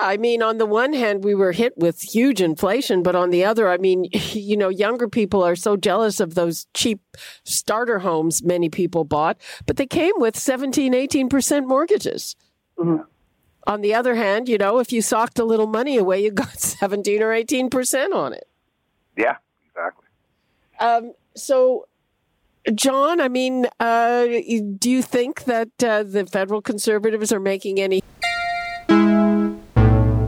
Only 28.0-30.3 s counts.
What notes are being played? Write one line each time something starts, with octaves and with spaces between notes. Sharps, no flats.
F5 A#6 C7 D7
G#3 E4
B1 A2